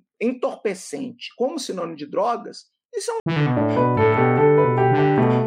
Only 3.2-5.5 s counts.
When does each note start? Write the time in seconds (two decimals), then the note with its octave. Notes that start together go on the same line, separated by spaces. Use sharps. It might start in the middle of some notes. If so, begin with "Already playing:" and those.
3.26 E3
3.36 D3
3.46 B2
3.56 A2 D4
3.76 B2 B4
3.97 A2 A4
4.12 A4
4.17 B2 G4
4.37 D3 A4
4.58 B4
4.64 B2
4.78 G4
4.91 D3
4.98 G4
5.18 B2 A3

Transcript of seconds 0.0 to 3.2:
entorpecente como sinônimo de drogas, isso é